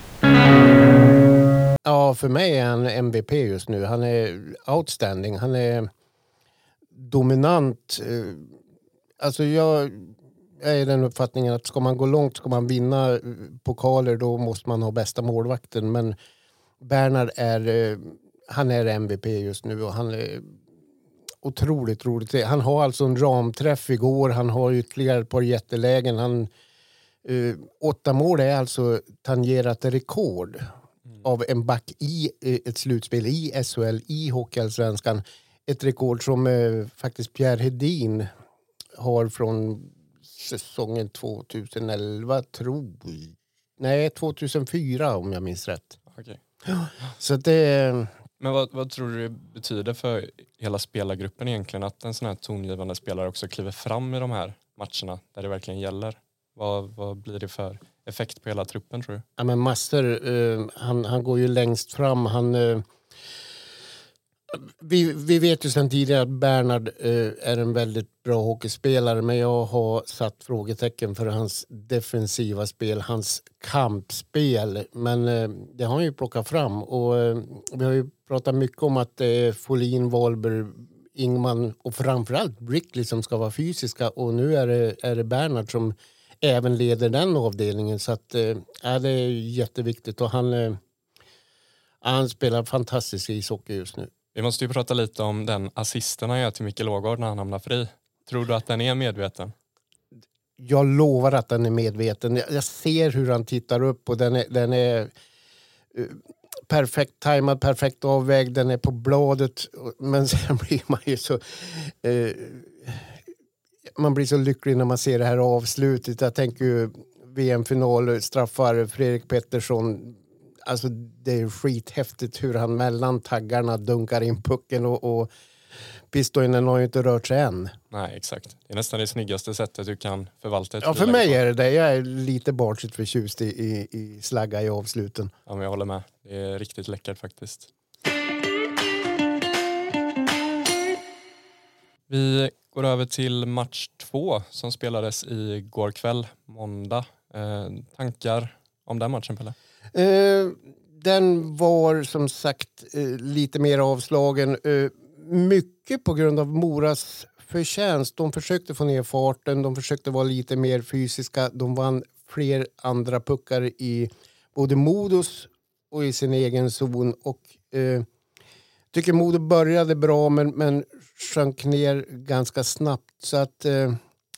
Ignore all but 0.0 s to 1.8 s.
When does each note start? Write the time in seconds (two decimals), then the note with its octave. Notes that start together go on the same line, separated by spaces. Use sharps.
0.23 C#2 C#4
0.34 B3
0.45 C#3 C#4
0.52 B2
0.80 B2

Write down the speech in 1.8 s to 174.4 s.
Ja, för mig är han MVP just nu. Han är outstanding. Han är dominant. Eh, alltså jag, jag är den uppfattningen att ska man gå långt, ska man vinna pokaler, då måste man ha bästa målvakten. Men Bernhard är, eh, han är MVP just nu och han är otroligt roligt. Han har alltså en ramträff igår, han har ytterligare ett par jättelägen. Han, eh, åtta mål är alltså tangerat rekord mm. av en back i eh, ett slutspel i SHL, i Hockeyallsvenskan. Ett rekord som eh, faktiskt Pierre Hedin har från säsongen 2011, tror Nej, 2004 om jag minns rätt. Okay. Så det... Men vad, vad, tror du det betyder för hela spelargruppen egentligen att en sån här tongivande spelare också kliver fram i de här matcherna där det verkligen gäller? Vad, vad blir det för effekt på hela truppen tror du? Ja men Master, uh, han, han går ju längst fram. Han, uh, vi, vi vet ju sedan tidigare att Bernhard uh, är en väldigt bra hockeyspelare men jag har satt frågetecken för hans defensiva spel, hans kampspel. Men uh, det har han ju plockat fram och uh, vi har ju pratat mycket om att det är Folin, Wahlberg, Ingman och framförallt Brickley som ska vara fysiska och nu är det, är det Bernhard som även leder den avdelningen så att äh, det är jätteviktigt och han, han spelar fantastisk ishockey just nu. Vi måste ju prata lite om den assisten han gör till Micke Ågård när han hamnar fri. Tror du att den är medveten? Jag lovar att den är medveten. Jag ser hur han tittar upp och den är, den är uh, perfekt tajmad, perfekt avvägd, den är på bladet. Men sen blir man ju så... Uh, man blir så lycklig när man ser det här avslutet. Jag tänker ju VM-final, straffar Fredrik Pettersson alltså det är skithäftigt hur han mellan taggarna dunkar in pucken och, och Pistoinen har ju inte rört sig än. Nej, exakt. Det är nästan det snyggaste sättet du kan förvalta ett Ja, för mig är det det. Jag är lite barnsligt förtjust i, i, i slagga i avsluten. Ja, men jag håller med. Det är riktigt läckert faktiskt. Vi går över till match två som spelades igår kväll, måndag. Eh, tankar om den matchen, Pelle? Eh, den var som sagt eh, lite mer avslagen. Eh, mycket på grund av Moras förtjänst. De försökte få ner farten, de försökte vara lite mer fysiska. De vann fler andra puckar i både Modos och i sin egen zon. Och, eh, tycker Modo började bra men, men sjönk ner ganska snabbt. Så att, eh,